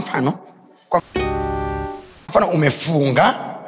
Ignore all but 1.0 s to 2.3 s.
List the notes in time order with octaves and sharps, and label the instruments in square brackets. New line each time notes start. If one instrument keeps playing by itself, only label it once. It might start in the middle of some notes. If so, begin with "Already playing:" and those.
[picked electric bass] G#1 C#2 G#3 [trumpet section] D4 G4 [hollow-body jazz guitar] F#4 D#5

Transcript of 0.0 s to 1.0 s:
mfano kwa